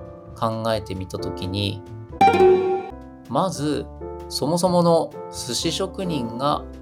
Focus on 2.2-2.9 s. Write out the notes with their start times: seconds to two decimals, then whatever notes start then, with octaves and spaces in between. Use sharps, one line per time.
2.21 G5
2.27 A#4
2.33 F4
2.40 F#4